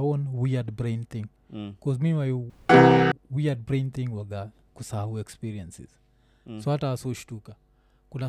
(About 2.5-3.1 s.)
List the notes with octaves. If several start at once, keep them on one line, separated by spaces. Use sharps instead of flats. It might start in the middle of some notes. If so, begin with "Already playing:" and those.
C2 C3 E3 F#5